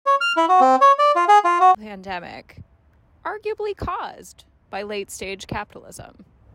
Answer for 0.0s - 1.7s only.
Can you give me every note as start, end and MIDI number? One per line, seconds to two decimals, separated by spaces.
0.06 0.15 73
0.21 0.33 89
0.37 0.46 64
0.49 0.60 66
0.61 0.76 60
0.81 0.92 73
0.99 1.12 74
1.16 1.25 65
1.28 1.38 68
1.44 1.58 65
1.60 1.71 66